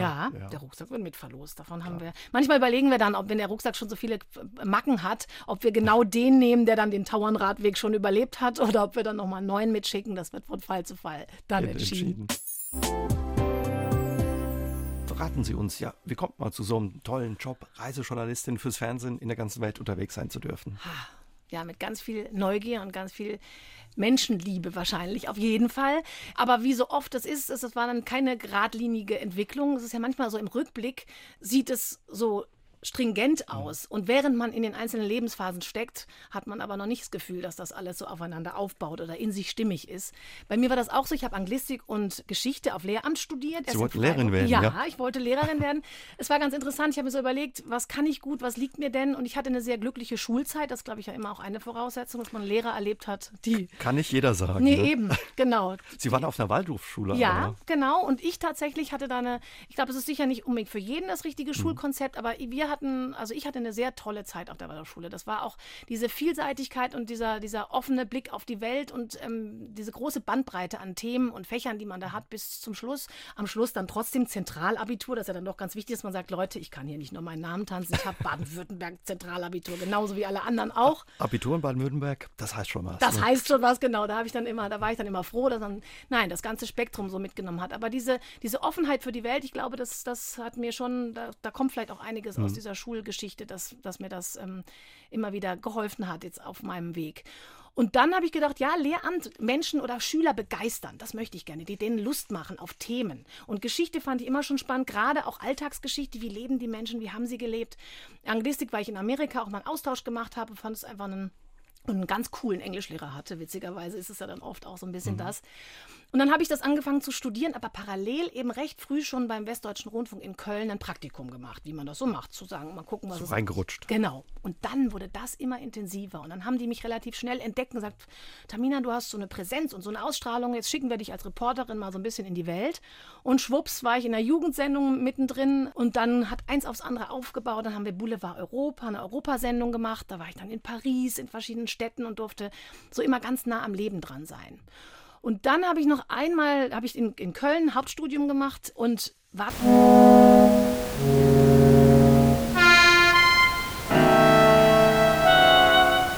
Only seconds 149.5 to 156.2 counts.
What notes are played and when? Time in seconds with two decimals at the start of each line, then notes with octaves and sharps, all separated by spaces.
149.60 G#3 B3
150.93 D#2 C#3
152.57 F4
153.13 C6
153.90 B1 D#3 A3 E5
155.24 F3 G#3 C#4 F#5